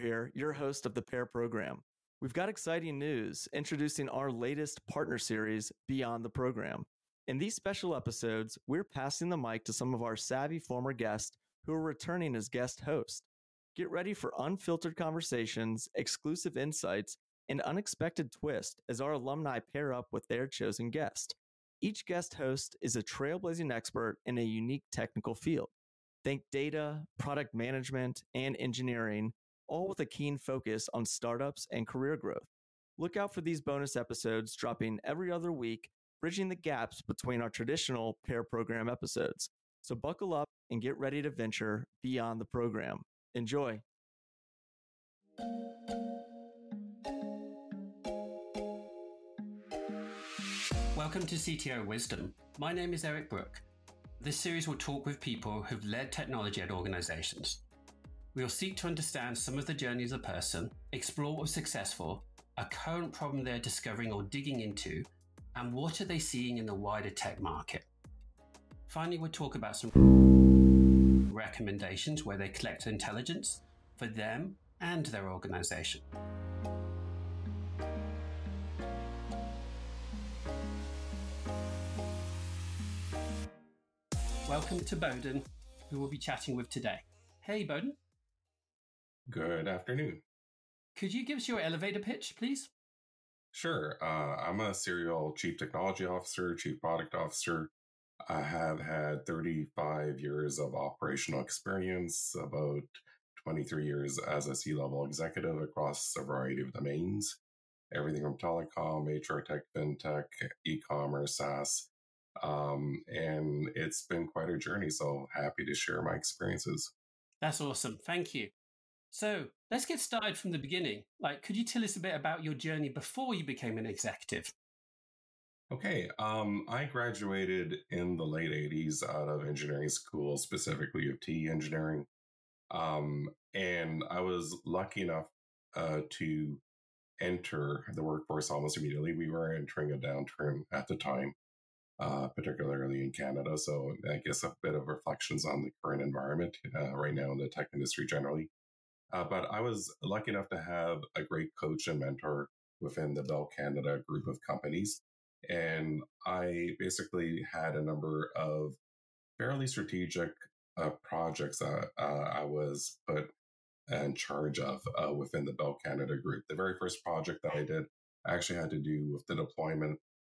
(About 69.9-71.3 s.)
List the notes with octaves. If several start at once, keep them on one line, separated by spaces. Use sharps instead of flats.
C2